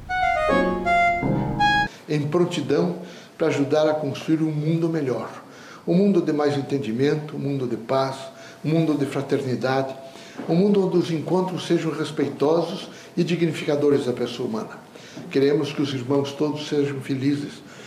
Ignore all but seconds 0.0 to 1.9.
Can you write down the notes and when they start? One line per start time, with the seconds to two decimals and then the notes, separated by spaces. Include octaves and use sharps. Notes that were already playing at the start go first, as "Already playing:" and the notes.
0.10 F#5
0.22 F5
0.36 D#5
0.48 A#2 F#3 C4 D#4 G#4 C#5
0.86 F5
1.22 C2 C3 D#3 G#3 C4
1.60 G#5